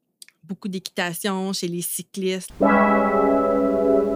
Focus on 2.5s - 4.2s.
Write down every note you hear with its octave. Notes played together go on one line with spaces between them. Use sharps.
G3 G#3 C#4 B4 E5